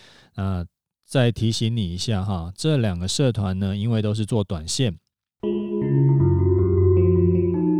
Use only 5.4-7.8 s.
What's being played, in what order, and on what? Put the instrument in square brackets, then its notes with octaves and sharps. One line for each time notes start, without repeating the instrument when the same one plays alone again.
[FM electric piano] G#3 [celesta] F4
[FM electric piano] C#3 [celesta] E4
[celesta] E4
[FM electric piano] F#2 [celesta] F4
[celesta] F#4
[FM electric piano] F#2 [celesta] G4
[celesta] F#4
[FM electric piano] F3 [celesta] F#4
[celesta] F4
[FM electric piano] F3
[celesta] D#4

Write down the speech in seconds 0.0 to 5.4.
那再提醒你一下哈，这两个社团呢，因为都是做短线，